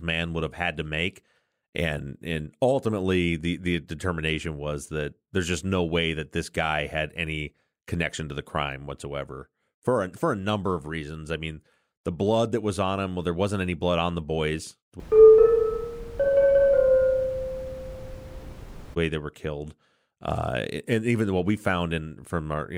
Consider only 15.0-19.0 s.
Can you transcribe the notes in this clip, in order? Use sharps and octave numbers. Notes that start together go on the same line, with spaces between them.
A4
A#4
C#5
C#5
C#5
C5